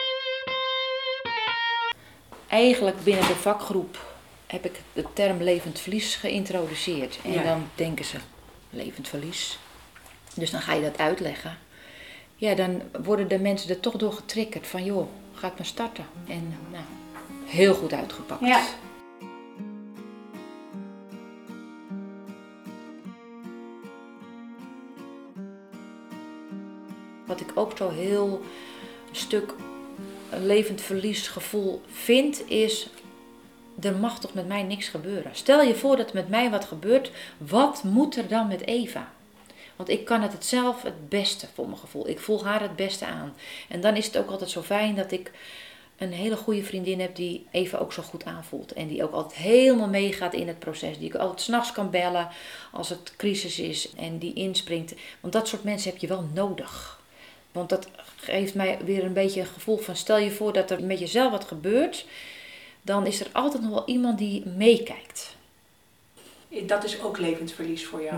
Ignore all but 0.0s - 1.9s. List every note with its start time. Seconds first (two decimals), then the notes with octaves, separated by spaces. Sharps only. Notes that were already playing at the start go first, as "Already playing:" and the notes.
Already playing: C5
0.48 C5
1.26 A#4
1.37 A4
1.47 A#4